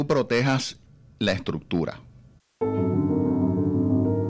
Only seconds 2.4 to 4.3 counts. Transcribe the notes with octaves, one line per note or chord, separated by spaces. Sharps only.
G#1 A4
F#2
D3
G#1 A#4
G#1
F#2
D3
G#1
G#1
A#4